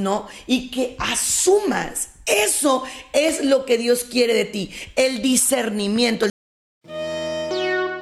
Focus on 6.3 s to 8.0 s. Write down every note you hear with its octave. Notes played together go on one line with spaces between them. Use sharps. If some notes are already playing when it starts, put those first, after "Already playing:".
E2 D#5
F#4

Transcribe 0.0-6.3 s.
no, y que asumas eso es lo que Dios quiere de ti, el discernimiento, el